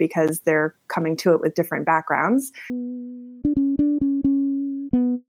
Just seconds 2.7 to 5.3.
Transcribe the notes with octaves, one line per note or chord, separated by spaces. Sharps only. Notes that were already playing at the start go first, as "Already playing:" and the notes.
Already playing: B3
D4
C#4
D4
C#4
C#4
B3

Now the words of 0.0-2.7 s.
because they're coming to it with different backgrounds.